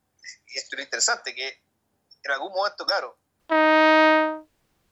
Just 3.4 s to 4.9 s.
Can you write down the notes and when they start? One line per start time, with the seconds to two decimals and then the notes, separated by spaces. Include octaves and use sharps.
3.51 D#4